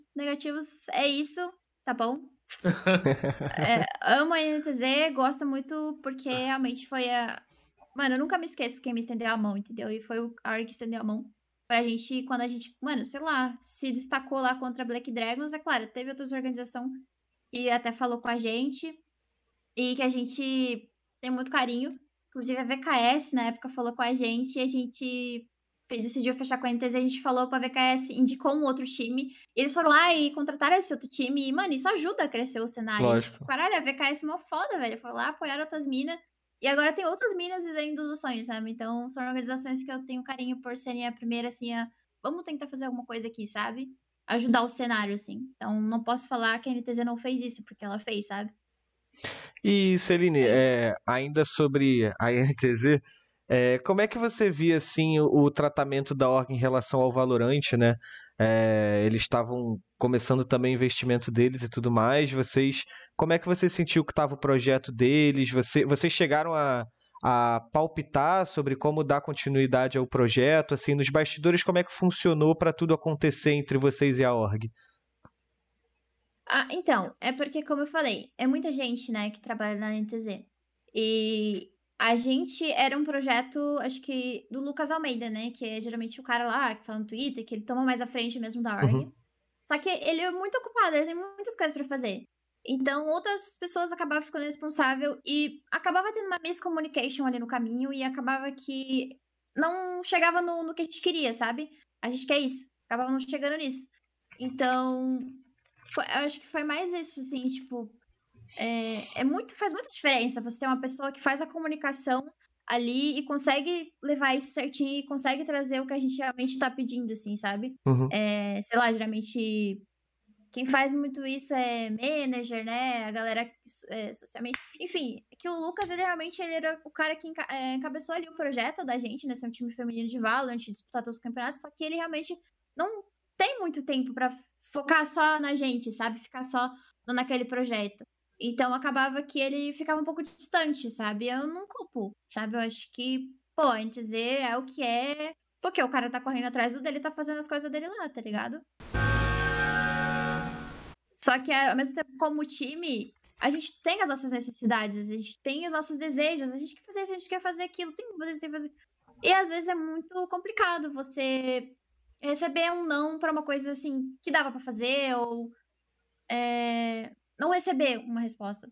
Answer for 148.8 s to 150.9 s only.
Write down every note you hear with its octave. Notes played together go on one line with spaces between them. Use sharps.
A1 D#2 C#4 F#4 D#6 G6